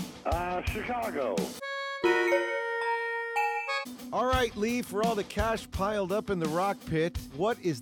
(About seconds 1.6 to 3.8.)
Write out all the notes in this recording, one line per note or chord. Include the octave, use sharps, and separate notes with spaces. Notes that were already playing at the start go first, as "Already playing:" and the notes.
C#5
F4 F#4 A#4 B5 D#7
A#4 C#5 C#7
A#5
G#5 D7 E7
C#5 C#6 D#6